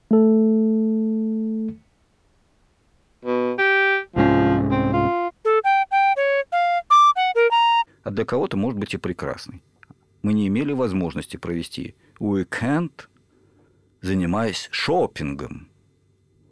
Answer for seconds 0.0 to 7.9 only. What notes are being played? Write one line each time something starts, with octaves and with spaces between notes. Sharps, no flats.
A3 A4
B2
G4
C2 G#2 F3 C#4
C4
F4
A4
G5
G5
C#5
F5
D6
F#5
A#4
A#5